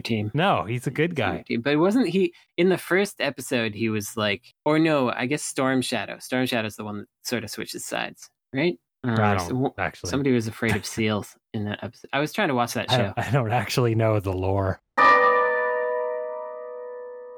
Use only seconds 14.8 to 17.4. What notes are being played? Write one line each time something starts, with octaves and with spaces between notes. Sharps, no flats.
B4 D5 D#5 A#5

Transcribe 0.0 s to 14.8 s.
team. No, he's a good guy. But wasn't he in the first episode? He was like, or no, I guess Storm Shadow. Storm Shadow's the one that sort of switches sides, right? Or I don't actually. Somebody was afraid of seals in that episode. I was trying to watch that show. don't, I don't actually know the lore.